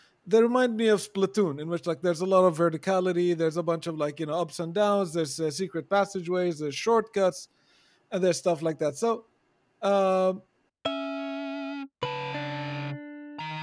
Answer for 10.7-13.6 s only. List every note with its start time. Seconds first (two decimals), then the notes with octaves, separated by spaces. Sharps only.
10.86 C#4 E5
12.03 C#3 B4 A5
12.35 D4
13.39 D#3 A#5